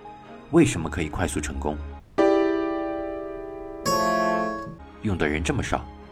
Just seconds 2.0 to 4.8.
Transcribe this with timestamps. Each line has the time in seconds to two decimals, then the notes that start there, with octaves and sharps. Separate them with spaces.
2.18 E4 G4 G#4 D5
3.86 F3 A3 C#5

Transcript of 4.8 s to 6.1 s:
用的人这么少？